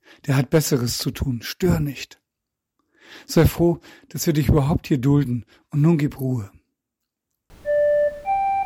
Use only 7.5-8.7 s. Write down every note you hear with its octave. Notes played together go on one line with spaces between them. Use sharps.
D5
G5